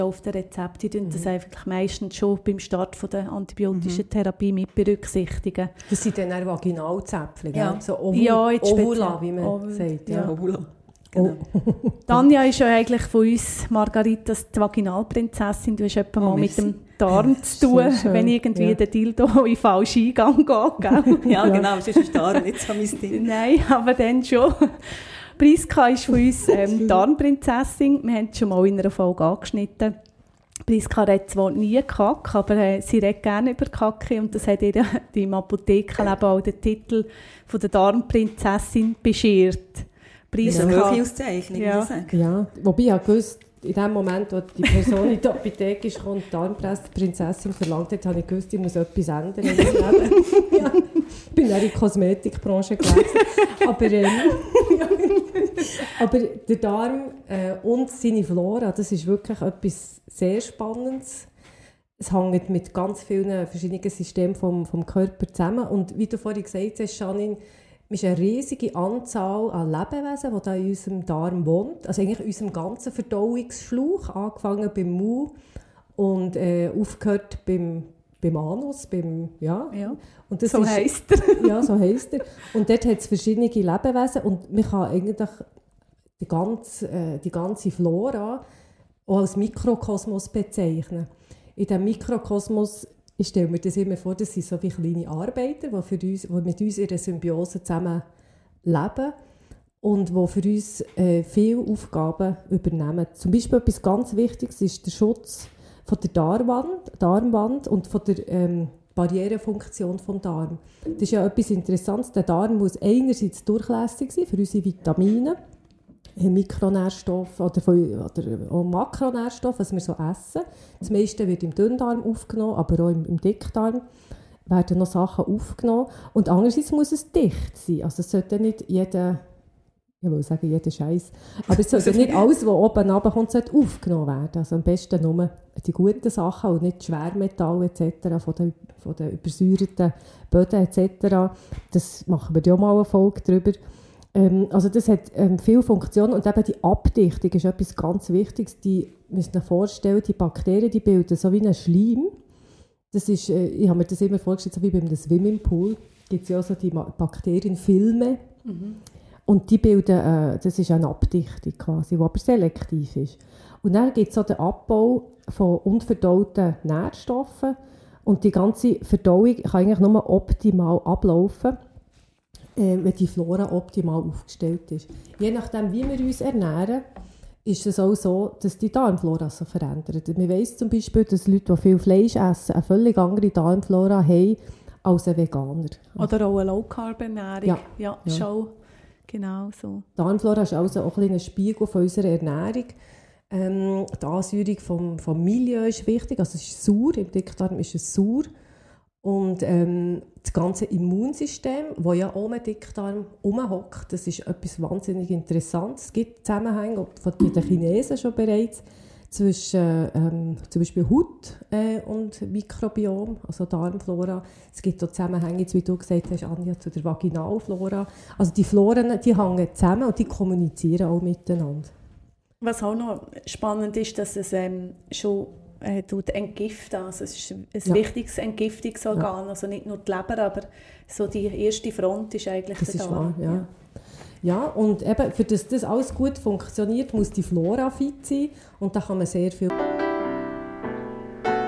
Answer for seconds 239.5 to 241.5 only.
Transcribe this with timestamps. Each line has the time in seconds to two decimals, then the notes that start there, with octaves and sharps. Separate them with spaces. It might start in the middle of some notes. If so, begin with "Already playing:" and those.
Already playing: C3 G3 E4 G4
239.58 D4 F#4
239.79 E4 G4
240.00 C3 G3
240.63 B2 A3
241.25 B2 A3 F#4 A4